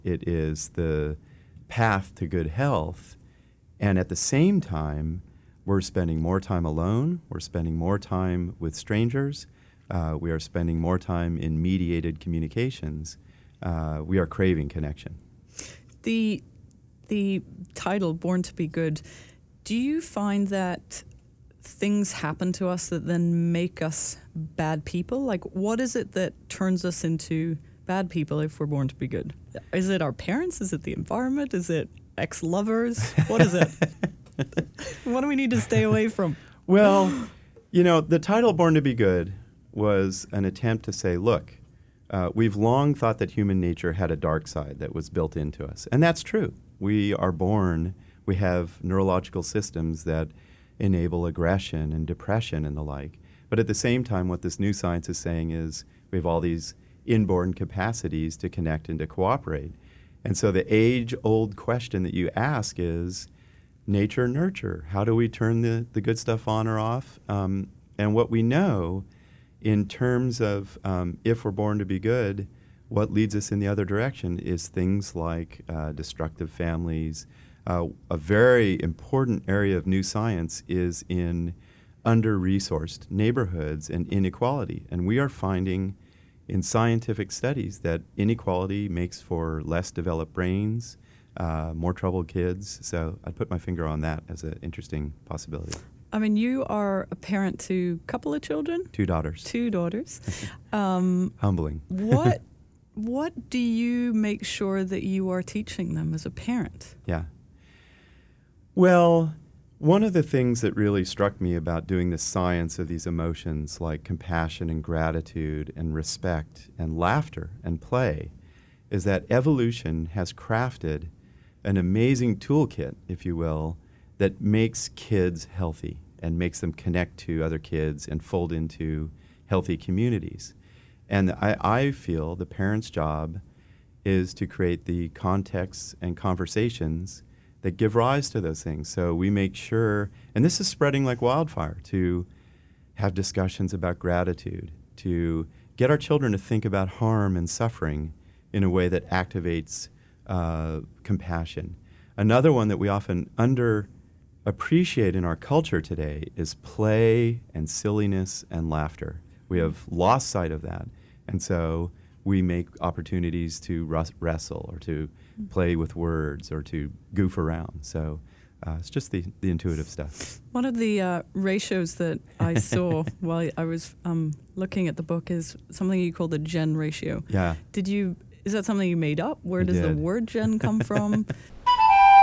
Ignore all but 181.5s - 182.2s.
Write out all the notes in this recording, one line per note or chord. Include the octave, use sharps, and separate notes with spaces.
B5
A5
G5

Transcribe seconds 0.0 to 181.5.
It is the path to good health. And at the same time, we're spending more time alone, we're spending more time with strangers, uh, we are spending more time in mediated communications. Uh, we are craving connection. The, the title, Born to Be Good, do you find that things happen to us that then make us bad people? Like, what is it that turns us into bad people if we're born to be good? Is it our parents? Is it the environment? Is it ex lovers? What is it? what do we need to stay away from? Well, you know, the title Born to Be Good was an attempt to say, look, uh, we've long thought that human nature had a dark side that was built into us. And that's true. We are born, we have neurological systems that enable aggression and depression and the like. But at the same time, what this new science is saying is we have all these inborn capacities to connect and to cooperate. And so the age old question that you ask is nature nurture. How do we turn the, the good stuff on or off? Um, and what we know in terms of um, if we're born to be good, what leads us in the other direction is things like uh, destructive families, uh, a very important area of new science is in under resourced neighborhoods and inequality. And we are finding in scientific studies that inequality makes for less developed brains, uh, more troubled kids. So I'd put my finger on that as an interesting possibility. I mean, you are a parent to a couple of children, Two daughters. two daughters. Humbling. What what do you make sure that you are teaching them as a parent? Yeah. Well, one of the things that really struck me about doing the science of these emotions like compassion and gratitude and respect and laughter and play is that evolution has crafted an amazing toolkit, if you will, that makes kids healthy and makes them connect to other kids and fold into healthy communities. And I, I feel the parent's job is to create the contexts and conversations that give rise to those things. So we make sure, and this is spreading like wildfire, to have discussions about gratitude, to get our children to think about harm and suffering in a way that activates uh, compassion. Another one that we often under appreciate in our culture today is play and silliness and laughter. We have lost sight of that. And so we make opportunities to wrestle or to play with words or to goof around. So uh, it's just the, the intuitive stuff. One of the uh, ratios that I saw while I was um, looking at the book is something you call the jen ratio. Yeah. Did you? Is that something you made up? Where I does the word jen come from?